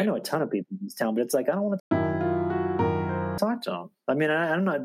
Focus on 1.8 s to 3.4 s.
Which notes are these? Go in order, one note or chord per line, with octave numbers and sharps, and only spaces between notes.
F#2 D#3 E4
F4
F#4
F#2 D#3 A#4
C5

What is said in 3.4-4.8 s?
to talk to them. I mean, I, I'm not.